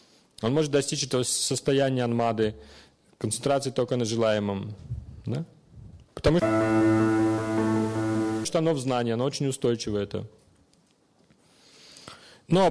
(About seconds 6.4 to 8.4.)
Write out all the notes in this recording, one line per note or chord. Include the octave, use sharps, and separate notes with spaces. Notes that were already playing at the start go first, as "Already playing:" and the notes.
A2 E5
A2
A2
A2
A2
A2
A3
A3
A2
A2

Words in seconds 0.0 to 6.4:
Он может достичь этого состояния анмады, концентрации только на желаемом. Да? Потому